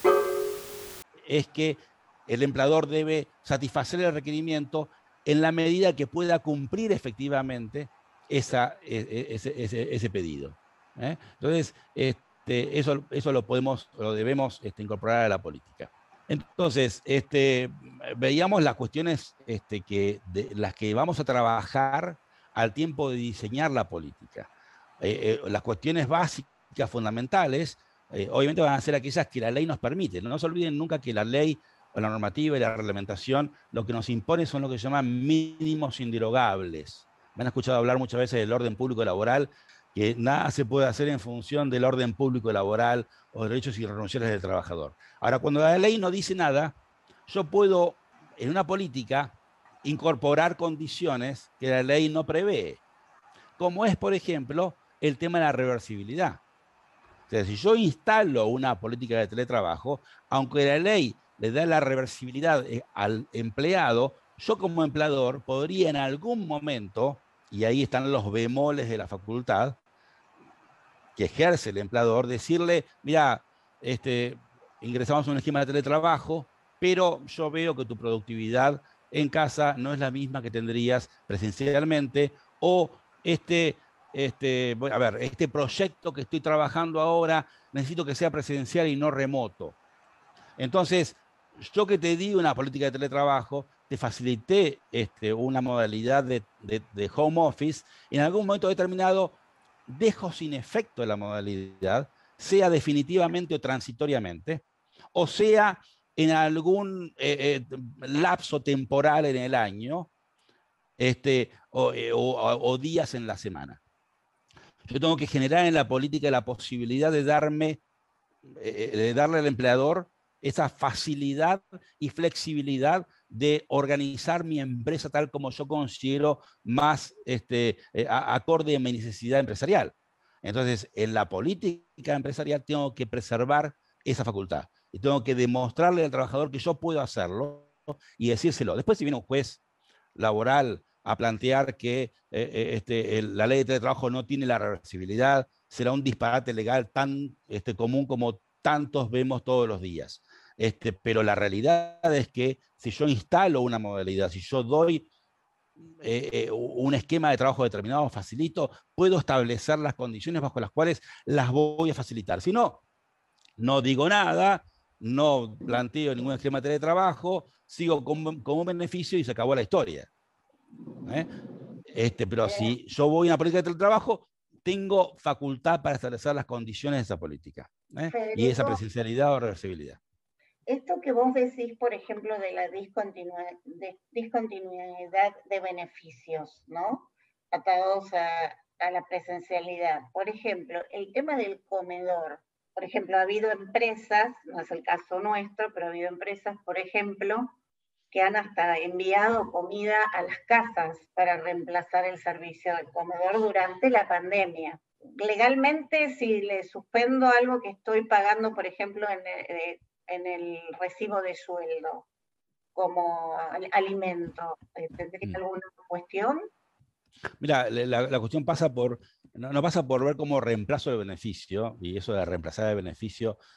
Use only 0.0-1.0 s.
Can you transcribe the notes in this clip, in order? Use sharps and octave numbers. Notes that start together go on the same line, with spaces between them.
F#4 G#4 A#4 C#5 D6 D#6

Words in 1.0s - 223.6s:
es que el empleador debe satisfacer el requerimiento en la medida que pueda cumplir efectivamente esa, e, e, ese, pedido. ¿eh? Entonces, este, eso, eso lo podemos, lo debemos este, incorporar a la política. Entonces, este, veíamos las cuestiones que, de, las que vamos a trabajar al tiempo de diseñar la política. Eh, eh, las cuestiones básicas, fundamentales, obviamente van a ser aquellas que la ley nos permite. No, no se olviden nunca que la ley la normativa y la reglamentación lo que nos impone son lo que se llaman mínimos indirogables. Me han escuchado hablar muchas veces del orden público laboral, que nada se puede hacer en función del orden público laboral o derechos irrenunciables del trabajador. Ahora, cuando la ley no dice nada, yo puedo, en una política, incorporar condiciones que la ley no prevé, como es, por ejemplo, el tema de la reversibilidad. O sea, si yo instalo una política de teletrabajo, aunque la ley le da la reversibilidad eh, al empleado, yo como empleador podría en algún momento, y ahí están los bemoles de la facultad, que ejerce el empleador, decirle, mira, este, ingresamos a un esquema de teletrabajo, pero yo veo que tu productividad en casa no es la misma que tendrías presencialmente, o este, este, a ver, este proyecto que estoy trabajando ahora necesito que sea presencial y no remoto. Entonces, yo que te di una política de teletrabajo, te facilité este, una modalidad de, home office, en algún momento determinado dejo sin efecto la modalidad, sea definitivamente o transitoriamente, o sea en algún eh, eh, lapso temporal en el año, este, eh, o, días en la semana. Yo tengo que generar en la política la posibilidad de darme, de darle al empleador esa facilidad y flexibilidad de organizar mi empresa tal como yo considero más este, eh, acorde a mi necesidad empresarial. Entonces, en la política empresarial tengo que preservar esa facultad y tengo que demostrarle al trabajador que yo puedo hacerlo y decírselo. Después, si viene un juez laboral a plantear que eh, eh, este, la ley de teletrabajo no tiene la reversibilidad, será un disparate legal tan este, común como tantos vemos todos los días. Este, pero la realidad es que si yo instalo una modalidad, si yo doy eh, eh, un esquema de trabajo determinado, facilito, puedo establecer las condiciones bajo las cuales las voy a facilitar. Si no, no digo nada, no planteo ningún esquema de teletrabajo, sigo con, un beneficio y se acabó la historia. ¿eh? Este, pero si yo voy a una política de teletrabajo, tengo facultad para establecer las condiciones de esa política y esa presencialidad o reversibilidad esto que vos decís, por ejemplo, de la discontinuidad de, beneficios, ¿no? Atados a, la presencialidad. Por ejemplo, el tema del comedor. Por ejemplo, ha habido empresas, no es el caso nuestro, pero ha habido empresas, por ejemplo, que han hasta enviado comida a las casas para reemplazar el servicio de comedor durante la pandemia. Legalmente, si le suspendo algo que estoy pagando, por ejemplo, en, eh, en el recibo de sueldo como alimento. Eh, ¿Tendría mm. alguna cuestión? Mira, la, cuestión pasa por, no, pasa por ver como reemplazo de beneficio, y eso de reemplazar el beneficio